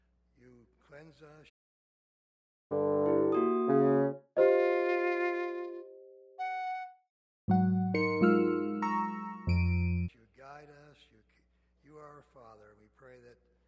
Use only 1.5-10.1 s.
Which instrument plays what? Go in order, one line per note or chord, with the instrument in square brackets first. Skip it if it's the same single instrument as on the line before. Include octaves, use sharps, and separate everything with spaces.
[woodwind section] G2 D3
[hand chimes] E4 G4
A#3 F#4 D#6
[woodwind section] C#3
[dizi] F4 [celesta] G4 C5 D#5
[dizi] F#5
[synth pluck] G#2 F#3 F#5
D#4 A#4 C6 C#7
F#3 G#3 F4 E6 F6
A#5 C#6 E6
F2 F3 D7 D#7